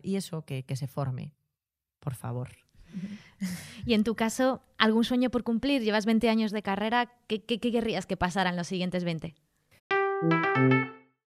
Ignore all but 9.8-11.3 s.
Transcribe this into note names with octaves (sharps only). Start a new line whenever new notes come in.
G4
E3
E4
G4
C3 A4
A4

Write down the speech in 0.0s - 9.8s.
Y eso, que, que se forme, por favor. Y en tu caso, ¿algún sueño por cumplir? Llevas 20 años de carrera. ¿Qué, qué- querrías que pasaran los siguientes 20?